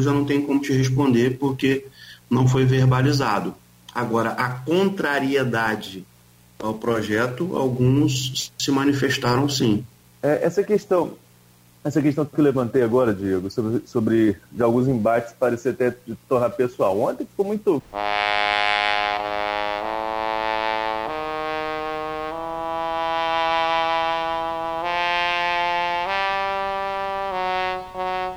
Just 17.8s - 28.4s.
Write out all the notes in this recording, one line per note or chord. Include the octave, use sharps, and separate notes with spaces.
G#2
G#2
A2
D#3
E3
F3
G3
F#3
F#3